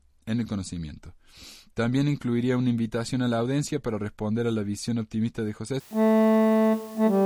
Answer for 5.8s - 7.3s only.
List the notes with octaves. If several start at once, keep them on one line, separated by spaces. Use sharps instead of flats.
A3
A3
G3